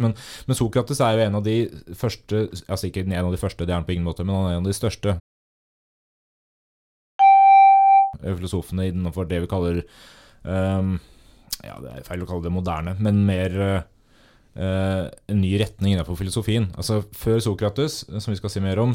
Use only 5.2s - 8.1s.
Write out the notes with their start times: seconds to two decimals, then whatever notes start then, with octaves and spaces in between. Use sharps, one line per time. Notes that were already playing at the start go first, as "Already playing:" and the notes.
7.19 G5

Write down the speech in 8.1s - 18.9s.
eh, filosofene innenfor det vi kaller um, Ja, det er feil å kalle det moderne, men mer eh, en ny retning innenfor filosofien. Altså Før Sokrates, som vi skal si mer om,